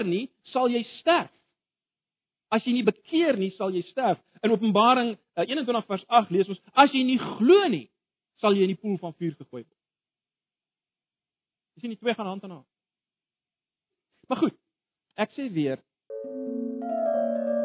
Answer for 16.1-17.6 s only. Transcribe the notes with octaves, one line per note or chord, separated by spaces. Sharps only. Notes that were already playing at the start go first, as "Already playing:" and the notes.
Already playing: A4 C#5
C4
A#3
A#3
F5
D4 E5
D#5
D5
A#3 C#5
A#3 D#5
D5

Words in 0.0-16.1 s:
nie, sal jy sterf. As jy nie bekeer nie, sal jy sterf. In Openbaring 21 eh, vers 8 lees ons: As jy nie glo nie, sal jy in die poel van vuur gegooi word. Dis nie twee gaan hand aan hand. Maar goed, ek sê weer,